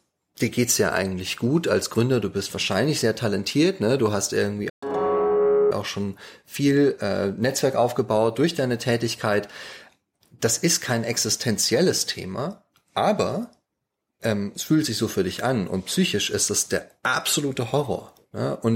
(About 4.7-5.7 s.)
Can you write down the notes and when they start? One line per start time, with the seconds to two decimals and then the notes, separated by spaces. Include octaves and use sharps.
4.82 C#3
4.86 G2
4.90 E3
4.94 F#3